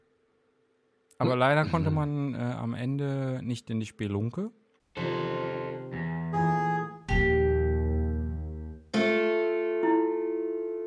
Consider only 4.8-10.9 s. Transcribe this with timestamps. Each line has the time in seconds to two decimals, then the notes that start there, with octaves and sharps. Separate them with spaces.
4.97 C3 D#3 F3 A4 C5
5.93 E2
6.33 A#2 E3 A3 G#4
7.09 D#2 A#2 F3 G4
8.93 A3 F4 A4
9.83 E4